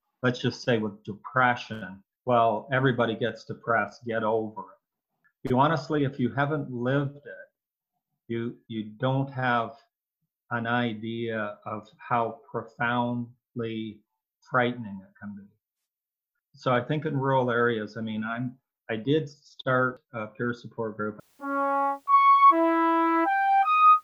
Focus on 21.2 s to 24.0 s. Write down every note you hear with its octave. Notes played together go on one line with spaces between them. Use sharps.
C#4
C#6
E4
G5
D#6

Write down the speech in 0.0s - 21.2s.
let's just say with depression, well, everybody gets depressed, get over it. You honestly, if you haven't lived it, you, you don't have an idea of how profoundly frightening it can be so I think in rural areas, I mean, I'm I did start a peer support group.